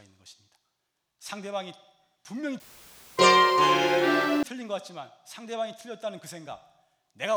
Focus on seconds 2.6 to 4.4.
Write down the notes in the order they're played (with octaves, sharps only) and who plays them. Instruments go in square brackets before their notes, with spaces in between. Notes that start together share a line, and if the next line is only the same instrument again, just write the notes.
[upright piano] F#3 [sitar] A#4 C5 D5 [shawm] C6
[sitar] D3 [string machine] F4 C5 G#5
[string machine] D4 E5 [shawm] G4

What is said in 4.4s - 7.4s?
틀린 것 같지만 상대방이 틀렸다는 그 생각, 내가